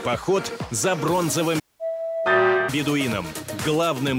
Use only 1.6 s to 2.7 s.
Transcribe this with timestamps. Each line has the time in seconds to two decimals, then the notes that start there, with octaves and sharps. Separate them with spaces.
1.80 E5
2.26 A#2 G3 F#4 D#6 G6 A6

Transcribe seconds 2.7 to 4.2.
бедуином, главным